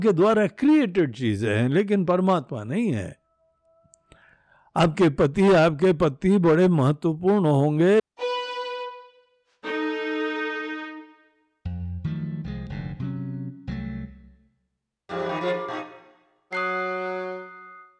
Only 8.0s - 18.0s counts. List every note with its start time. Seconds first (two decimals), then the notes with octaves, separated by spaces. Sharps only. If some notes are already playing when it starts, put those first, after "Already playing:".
8.19 B4
9.64 D#4 A4
11.65 F2
12.04 D#3 F3 F#3 A3
12.44 C2 F3 F#3 G#3
12.70 F1 G#2 D3
13.00 C3 F#3 C#4
13.67 C2 F#3 G#3 A3
15.09 E2 G#2 G3
15.29 E2 D#3 D#4
15.41 F3 G#3 F4
15.53 A#3
15.68 A#2 D#4
16.53 F#3 D#6 F#6 C7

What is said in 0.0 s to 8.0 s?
के द्वारा क्रिएटेड चीज़ें हैं, लेकिन परमात्मा नहीं है। आपके पति आपके पति बड़े महत्वपूर्ण होंगे,